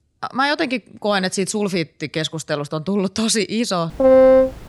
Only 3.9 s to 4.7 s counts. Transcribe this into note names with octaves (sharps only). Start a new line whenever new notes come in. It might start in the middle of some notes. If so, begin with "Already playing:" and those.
C4